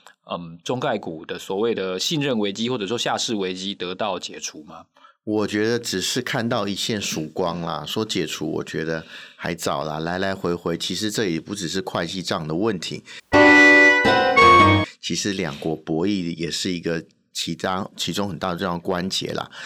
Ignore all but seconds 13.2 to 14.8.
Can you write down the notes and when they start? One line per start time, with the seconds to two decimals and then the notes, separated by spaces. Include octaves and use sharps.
13.33 D4 F#4 G4 B4
14.05 C4 B4 F#5
14.37 F2 A#4 C#6
14.59 G2 D#4